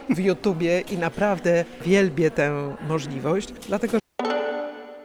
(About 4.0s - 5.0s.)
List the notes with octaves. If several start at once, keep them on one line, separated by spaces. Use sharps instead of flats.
B3
A4
D4